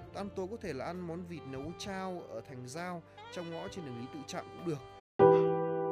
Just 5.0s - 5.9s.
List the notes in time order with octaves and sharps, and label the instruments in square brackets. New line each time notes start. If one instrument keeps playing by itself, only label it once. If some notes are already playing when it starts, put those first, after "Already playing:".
[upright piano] E3 G4 B4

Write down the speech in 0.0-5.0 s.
ăn tối có thể là ăn món vịt nấu chao ở thành Giao trong ngõ trên đường Lý Tự Trọng cũng được.